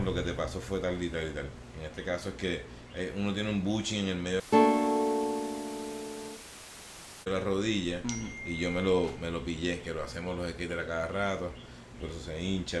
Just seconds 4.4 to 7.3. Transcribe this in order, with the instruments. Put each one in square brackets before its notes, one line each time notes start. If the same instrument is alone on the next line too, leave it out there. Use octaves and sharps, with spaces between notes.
[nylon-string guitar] A3 A#3 D4 F#4 A4